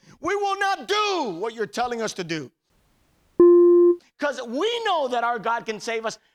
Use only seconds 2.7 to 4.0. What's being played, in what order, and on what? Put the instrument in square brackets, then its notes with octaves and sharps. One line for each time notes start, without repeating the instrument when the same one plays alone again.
[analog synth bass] F4